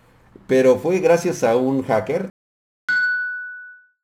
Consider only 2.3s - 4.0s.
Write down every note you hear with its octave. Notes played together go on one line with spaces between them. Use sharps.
F#6